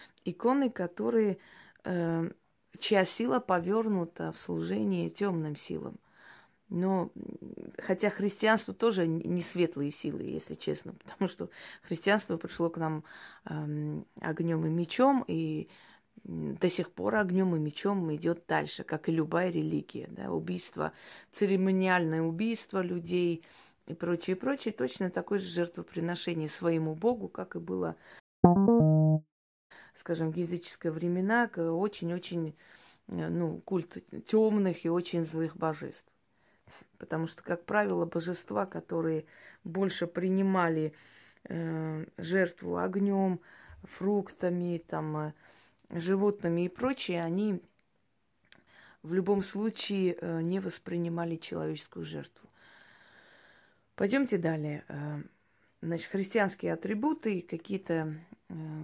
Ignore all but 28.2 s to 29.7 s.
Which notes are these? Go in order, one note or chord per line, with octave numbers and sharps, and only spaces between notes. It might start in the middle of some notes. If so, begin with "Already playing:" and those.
F3
G3
A#3
D#3